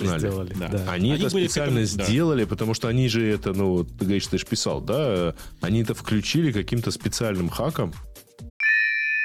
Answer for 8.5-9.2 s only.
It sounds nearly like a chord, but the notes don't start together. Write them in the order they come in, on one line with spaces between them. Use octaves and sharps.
D7 A6 D#7 A#6